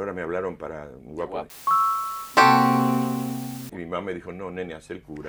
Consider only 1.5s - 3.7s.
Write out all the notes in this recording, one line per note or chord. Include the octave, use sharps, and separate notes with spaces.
C#6 E6
C3 A#3 C4 F#4 G4 A4 C6